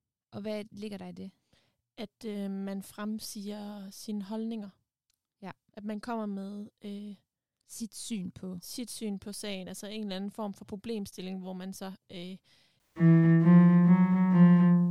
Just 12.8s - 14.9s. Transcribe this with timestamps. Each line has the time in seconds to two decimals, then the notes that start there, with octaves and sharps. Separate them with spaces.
12.97 E3
13.42 F3
13.86 F#3
14.31 F3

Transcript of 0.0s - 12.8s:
Og hvad ligger der i det? At øh, man fremsiger sine holdninger. Ja. At man kommer med øh, Sit syn på... sit syn på sagen, altså en eller anden form for problemstilling, hvor man så, øh,